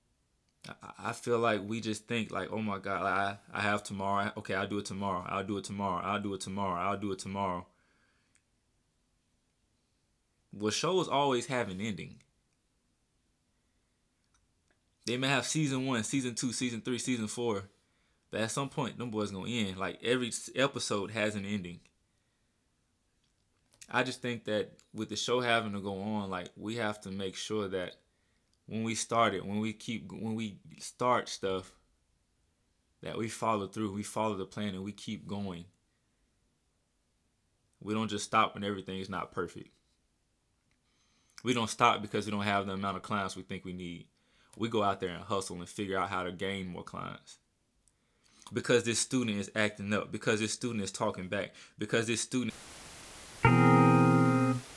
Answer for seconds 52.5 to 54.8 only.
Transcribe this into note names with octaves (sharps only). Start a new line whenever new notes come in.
B2 E3 B3 C4 G#4 A#4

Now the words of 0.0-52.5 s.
I feel like we just think like, oh my God, I I have tomorrow. Okay, I'll do it tomorrow. I'll do it tomorrow. I'll do it tomorrow. I'll do it tomorrow. Well, shows always have an ending. They may have season one, season two, season three, season four. But at some point, them boys gonna end. Like every episode has an ending. I just think that with the show having to go on, like we have to make sure that when we start it, when we keep, when we start stuff, that we follow through. We follow the plan and we keep going. We don't just stop when everything is not perfect. We don't stop because we don't have the amount of clients we think we need we go out there and hustle and figure out how to gain more clients. Because this student is acting up, because this student is talking back, because this student